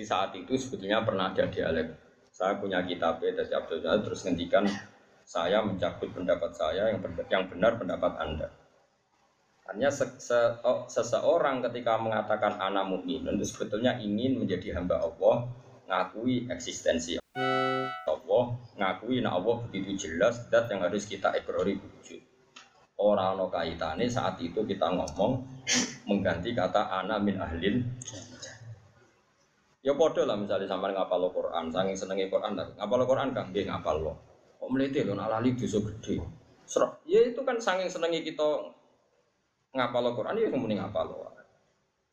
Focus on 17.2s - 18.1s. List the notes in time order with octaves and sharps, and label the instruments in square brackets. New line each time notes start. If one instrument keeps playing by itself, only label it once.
[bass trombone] C3 [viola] E5 F#5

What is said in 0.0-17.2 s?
saat itu sebetulnya pernah ada dialek. Saya punya kitab dari Abdul Jahal terus ngendikan saya mencabut pendapat saya yang benar, yang benar pendapat Anda. Hanya se se oh, seseorang ketika mengatakan anak mukmin itu sebetulnya ingin menjadi hamba Allah, ngakui eksistensi